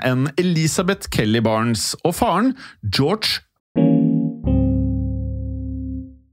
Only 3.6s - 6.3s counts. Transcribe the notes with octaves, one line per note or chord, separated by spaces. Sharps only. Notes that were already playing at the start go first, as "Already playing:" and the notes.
D#3 E3 G3 A#3 C#4
C#2 G#2 F#3 C4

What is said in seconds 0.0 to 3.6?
en Elizabeth Kelly Barnes, og faren George